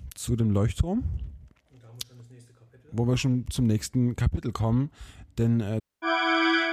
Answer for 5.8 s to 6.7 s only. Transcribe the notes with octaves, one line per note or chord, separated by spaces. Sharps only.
E4 F#5 D6 G6 G#6 D7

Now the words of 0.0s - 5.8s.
zu dem Leuchtturm. Wo wir schon zum nächsten Kapitel kommen, denn äh,